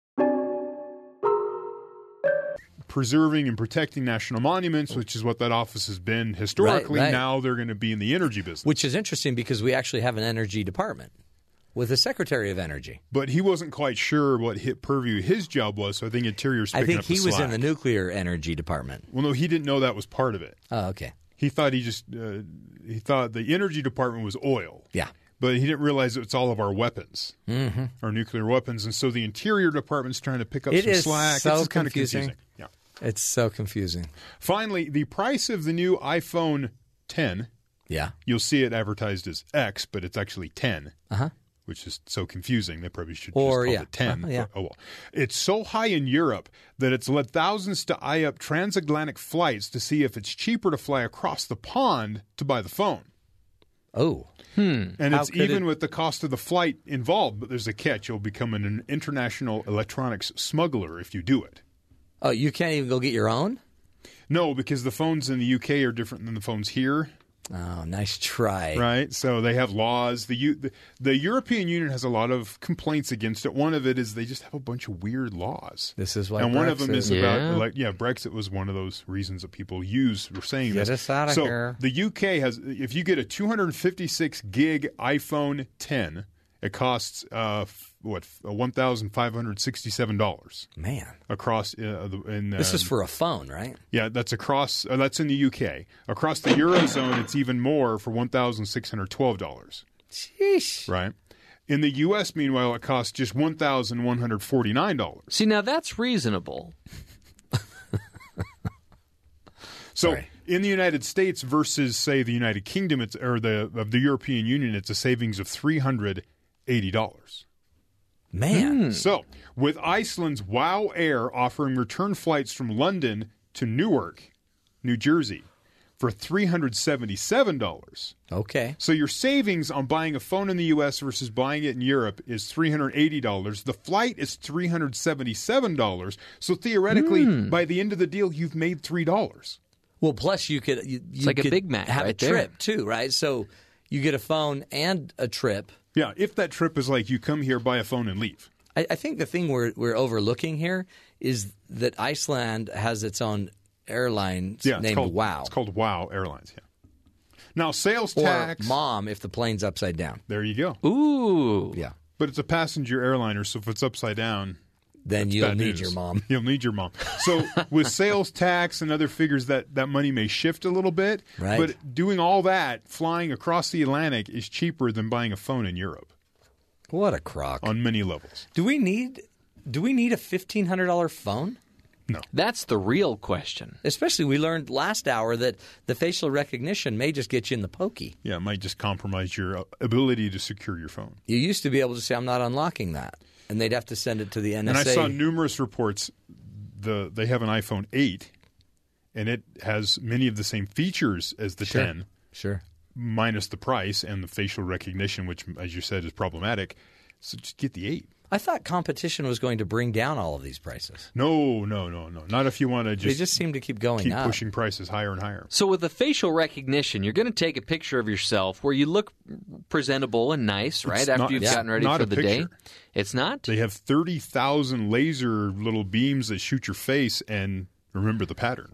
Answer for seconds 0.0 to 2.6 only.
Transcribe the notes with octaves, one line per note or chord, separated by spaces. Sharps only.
C4 D4 F#4 D5 G#5
F#4 G#4 A#4 A#5 C6 E6
C#5 D5 G6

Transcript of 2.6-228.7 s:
preserving and protecting national monuments, which is what that office has been historically, right. now they're going to be in the energy business. which is interesting because we actually have an energy department with the Secretary of Energy. But he wasn't quite sure what hit purview his job was, so I think Interior's I think he was in the nuclear energy department. Well, no, he didn't know that was part of it. Oh, okay. He thought he just uh, he thought the energy department was oil. Yeah. But he didn't realize it's all of our weapons, Mhm. our nuclear weapons, and so the Interior Department's trying to pick up It some is slack. so it's kind of confusing. confusing. Yeah. It's so confusing. Finally, the price of the new iPhone 10. Yeah. You'll see it advertised as X, but it's actually 10. Uh-huh. Which is so confusing. They probably should Or, just call yeah. it 10. Uh-huh, yeah. But, oh well. It's so high in Europe that it's led thousands to eye up transatlantic flights to see if it's cheaper to fly across the pond to buy the phone. Oh. Hmm. And How it's even it- with the cost of the flight involved, but there's a catch. You'll become an international electronics smuggler if you do it. Oh, you can't even go get your own? No, because the phones in the UK are different than the phones here. Oh, nice try. Right. So they have laws. The, U, the the European Union has a lot of complaints against it. One of it is they just have a bunch of weird laws. This is why and one of them Brexit- is about like yeah, Brexit was one of those reasons that people use for saying Get this. us outta so here. the UK has if you get a 256 gig iPhone 10, it costs uh what one thousand five hundred sixty seven dollars. Man, across uh, in This is um, for a phone, right? yeah, that's across. Uh, that's in the UK. Across the eurozone, it's even more for one thousand six hundred twelve dollars. Sheesh. Right. In the U.S., meanwhile, it costs just one thousand one hundred forty nine dollars. See, now that's reasonable. So in the United States versus say the United Kingdom, it's or the of the European Union, it's a savings of three hundred eighty dollars. Man. So with Iceland's WoW Air offering return flights from London to Newark, New Jersey, for three hundred seventy seven dollars. Okay. So your savings on buying a phone in the U.S. versus buying it in Europe is three hundred eighty dollars. The flight is three hundred seventy seven dollars. So theoretically, Hmm. by the end of the deal, you've made three dollars. Well, plus you could you, you like a could Big Mac have a right there. trip too, right? So you get a phone and a trip. Yeah, if that trip is like you come here, buy a phone, and leave. I, I think the thing we're we're overlooking here is that Iceland has its own airline Yeah, named called, Wow. It's called Wow Airlines. Yeah. Now sales or tax. Mom if the plane's upside down. There you go. Ooh. Yeah. But it's a passenger airliner, so if it's upside down, Then that's you'll need news. your mom. You'll need your mom. So with sales tax and other figures, that that money may shift a little bit. Right. But doing all that, flying across the Atlantic, is cheaper than buying a phone in Europe. What a crock. on many levels. Do we need do we need a fifteen hundred dollar phone? No. That's the real question. Especially, we learned last hour that the facial recognition may just get you in the pokey. Yeah, it might just compromise your uh, ability to secure your phone. You used to be able to say, "I'm not unlocking that," and they'd have to send it to the NSA. And I saw numerous reports. The they have an iPhone eight, and it has many of the same features as the Sure. ten, Sure. minus the price and the facial recognition, which, as you said, is problematic. So just get the eight. I thought competition was going to bring down all of these prices. No, no, no, no. Not if you want to just. They just, just seem to keep going keep up. pushing prices higher and higher. So with the facial recognition, you're going to take a picture of yourself where you look presentable and nice, right? It's After not- you've it's gotten ready not for a the day. It's not. They have thirty thousand laser little beams that shoot your face and remember the pattern.